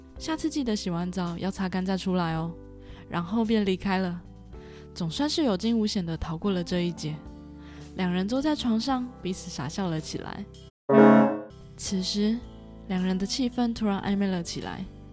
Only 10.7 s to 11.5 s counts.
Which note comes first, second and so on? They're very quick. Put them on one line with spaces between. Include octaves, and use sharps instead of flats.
C#3 A3 G#2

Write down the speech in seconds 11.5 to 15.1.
此时。两人的气氛突然暧昧了起来，